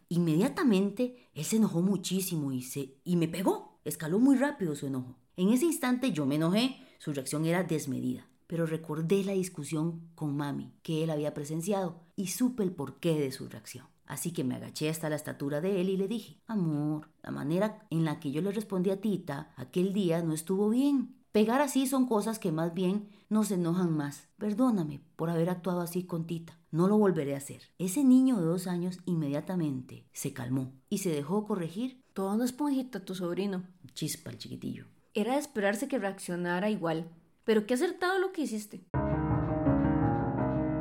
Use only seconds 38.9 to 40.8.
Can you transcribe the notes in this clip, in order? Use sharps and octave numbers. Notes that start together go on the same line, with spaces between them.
C#2 D#4
D#3
A#1
D#3
C#2 C#4
D#3
A#2
C2
C2 D#4
D#3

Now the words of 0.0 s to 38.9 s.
Inmediatamente él se enojó muchísimo y, se, y me pegó. Escaló muy rápido su enojo. En ese instante yo me enojé, su reacción era desmedida. Pero recordé la discusión con mami que él había presenciado y supe el porqué de su reacción. Así que me agaché hasta la estatura de él y le dije, amor, la manera en la que yo le respondí a Tita aquel día no estuvo bien. Pegar así son cosas que más bien nos enojan más. Perdóname por haber actuado así con Tita. No lo volveré a hacer. Ese niño de dos años inmediatamente se calmó y se dejó corregir. Toda una esponjita, tu sobrino. Chispa el chiquitillo. Era de esperarse que reaccionara igual. Pero qué acertado lo que hiciste.